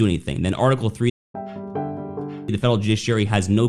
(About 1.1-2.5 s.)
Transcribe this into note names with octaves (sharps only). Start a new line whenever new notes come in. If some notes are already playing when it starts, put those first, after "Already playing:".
G3 E5 G5
G3
D3 E5 G5
G3
D3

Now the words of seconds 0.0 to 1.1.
do anything. Then Article 3,